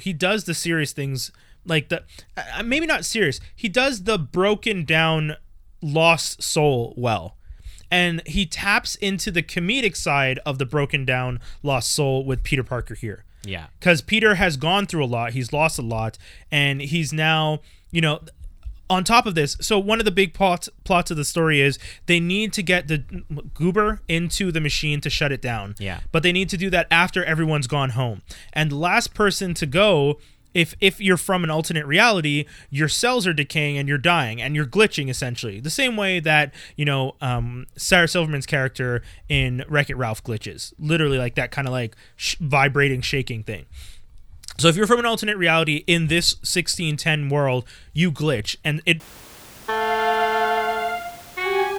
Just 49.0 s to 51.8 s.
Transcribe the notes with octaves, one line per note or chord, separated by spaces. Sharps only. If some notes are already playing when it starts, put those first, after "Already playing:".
A3 F5
F#4 G4 G#5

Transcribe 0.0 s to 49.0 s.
He does the serious things, like the, uh, maybe not serious, he does the broken down, lost soul well and he taps into the comedic side of the broken down lost soul with Peter Parker here. yeah. Because Peter has gone through a lot, he's lost a lot, and he's now, you know, on top of this. So one of the big plots plots of the story is they need to get the goober into the machine to shut it down. Yeah. But they need to do that after everyone's gone home. And the last person to go if if you're from an alternate reality, your cells are decaying and you're dying and you're glitching essentially. The same way that you know um, Sarah Silverman's character in Wreck It Ralph glitches, literally like that kind of like sh- vibrating, shaking thing. So if you're from an alternate reality in this 1610 world, you glitch and it